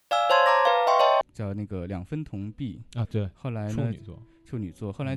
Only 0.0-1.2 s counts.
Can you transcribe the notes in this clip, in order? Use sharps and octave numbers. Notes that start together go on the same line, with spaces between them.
D5 F5 G#5 E6
C5 C#5 A5 C6 G#6
A5 A#5 D6 A#6
B4 F5
D#5 E5 G5 C6 C#6
C#5 D#5 E5 G5 A5